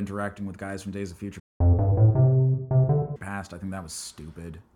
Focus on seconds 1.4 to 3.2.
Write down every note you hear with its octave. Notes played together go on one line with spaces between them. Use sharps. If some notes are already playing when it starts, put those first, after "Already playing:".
F2
G2
A2
C3
C3
D3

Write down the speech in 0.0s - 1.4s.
interacting with guys from Days of Future